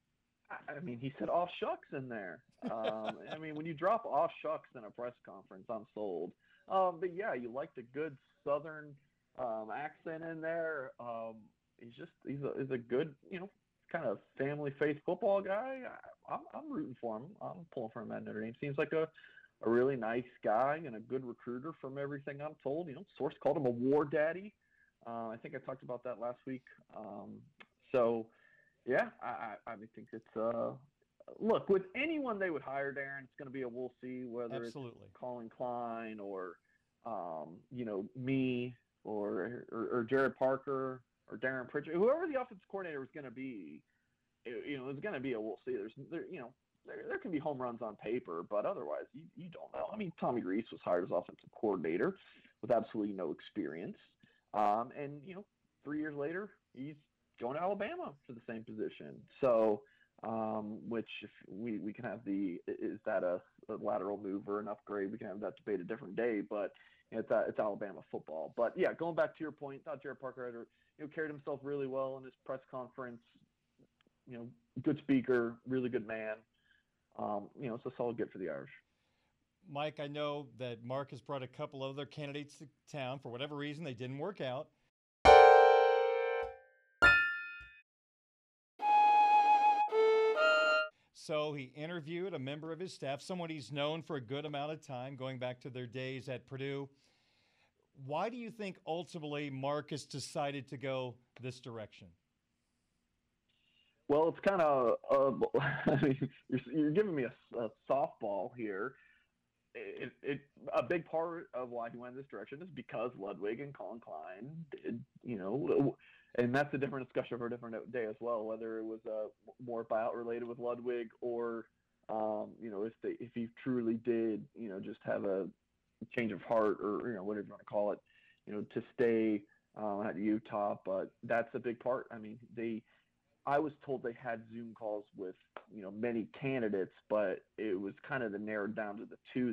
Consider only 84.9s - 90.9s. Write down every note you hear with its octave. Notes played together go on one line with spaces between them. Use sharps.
A4 A#4 C5 D5 F#5 G5
F6 A6 D#7
G#5
A4
D#5 F6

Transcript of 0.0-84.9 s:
I mean, he said off shucks in there. Um, I mean, when you drop off shucks in a press conference, I'm sold. Um, but yeah, you liked a good Southern um, accent in there. Um, he's just he's a he's a good you know kind of family faith football guy. I, I'm I'm rooting for him. I'm pulling for him at Notre Dame. Seems like a a really nice guy and a good recruiter from everything I'm told. You know, source called him a war daddy. Uh, I think I talked about that last week. Um, so yeah, I, I, I think it's uh, look with anyone they would hire, Darren. It's going to be a we'll see whether Absolutely. it's Collin Klein or um, you know me or, or or Gerad Parker or Darren Pritchett, whoever the offensive coordinator was going to be. It, you know, it's going to be a we'll see. There's there, you know there, there can be home runs on paper, but otherwise you, you don't know. I mean, Tommy Rees was hired as offensive coordinator with absolutely no experience, um, and you know, three years later he's going to Alabama for the same position. So, um, which if we, we can have the is that a, a, lateral move or an upgrade? We can have that debate a different day, but it's uh, it's Alabama football. But yeah, going back to your point, thought Gerad Parker had, you know carried himself really well in his press conference. You know, good speaker, really good man. Um, you know, it's a solid get for the Irish. Mike, I know that Mark has brought a couple other candidates to town. For whatever reason, they didn't work out.